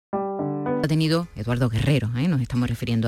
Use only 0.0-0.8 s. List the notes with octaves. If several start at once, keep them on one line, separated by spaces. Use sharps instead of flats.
G3
D3
B3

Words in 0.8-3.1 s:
ha tenido, Eduardo Guerrero, ¿eh? nos estamos refiriendo